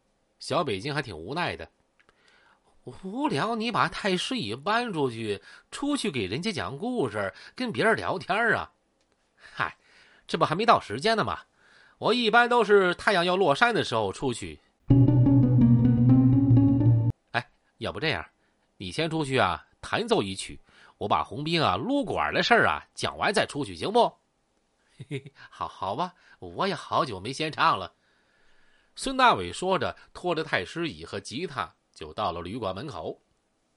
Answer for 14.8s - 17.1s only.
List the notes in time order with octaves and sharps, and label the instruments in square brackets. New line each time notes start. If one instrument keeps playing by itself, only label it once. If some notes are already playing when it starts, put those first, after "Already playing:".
[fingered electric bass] B2 C#4
B2 D4
B2 C#4
B2 B3
B2 A#3
B2
B3
B2
C4
B2
A#2 C#4
A#2
C#4
A#2
D4
A#2